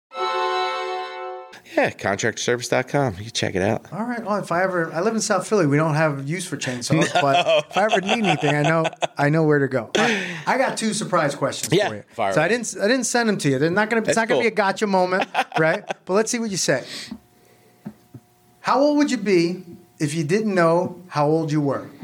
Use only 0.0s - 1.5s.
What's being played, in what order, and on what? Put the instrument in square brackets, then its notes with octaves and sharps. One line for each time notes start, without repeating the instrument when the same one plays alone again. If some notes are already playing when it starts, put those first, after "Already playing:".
[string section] F#4 A4 C5 F#5 C6 E6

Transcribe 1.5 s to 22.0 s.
yeah, contractorservice.com. You can check it out. All right. Well, if I ever, I live in South Philly. We don't have use for chainsaws, but if I ever need anything, I know, I know where to go. I got two surprise questions Yeah, for you. fire so I didn't, I didn't send them to you. They're not going to, it's That's not going to cool. be a gotcha moment, right? But let's see what you say. How old would you be if you didn't know how old you were?